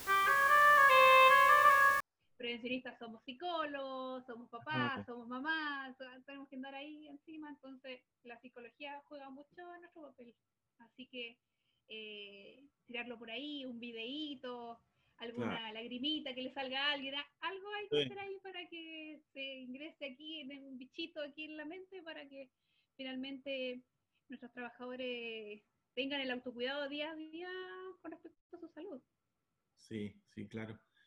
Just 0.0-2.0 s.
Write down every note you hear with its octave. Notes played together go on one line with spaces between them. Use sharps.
G4
C#5
D5
C#5
C5
C#5
D5
D5
C#5